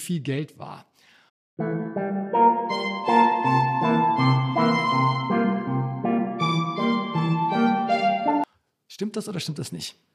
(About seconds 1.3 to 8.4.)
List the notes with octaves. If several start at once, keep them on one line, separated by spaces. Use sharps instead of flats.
E3 A3
G3
A#3 F4 A#4
G3 C6
A#3 F4 A#4 A5
C3 A5
E3 A#3 E4 A5
C3 C6
E3 A#3 E4 C6
C3
G3 A#3 F4
C3
G3 A#3 F4
E3 D6
G3 A#3 C6
E3 A5
G3 A#3 G5
G3 F5
D4 A4